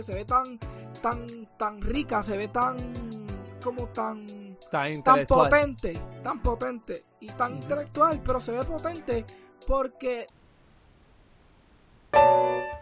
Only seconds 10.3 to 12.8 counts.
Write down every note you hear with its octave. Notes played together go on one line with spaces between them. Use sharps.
B2 F#3 A#3 D5 A5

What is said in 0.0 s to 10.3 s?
se ve tan tan tan rica, se ve tan como tan Tan, potente, tan potente y tan intelectual, pero se ve potente porque